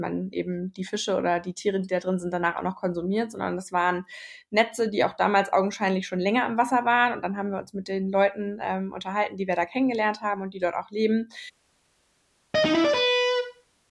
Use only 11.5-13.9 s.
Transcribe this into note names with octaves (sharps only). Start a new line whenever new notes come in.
D#5
D#4
E4
D5
B4